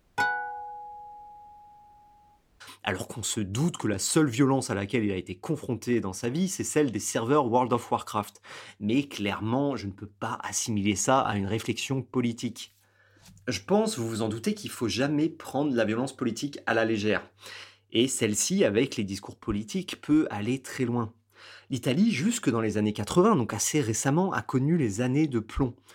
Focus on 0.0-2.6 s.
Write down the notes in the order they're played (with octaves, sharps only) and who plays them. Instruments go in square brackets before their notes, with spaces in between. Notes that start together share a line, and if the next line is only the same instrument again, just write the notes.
[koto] B4 F#5 [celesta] G#5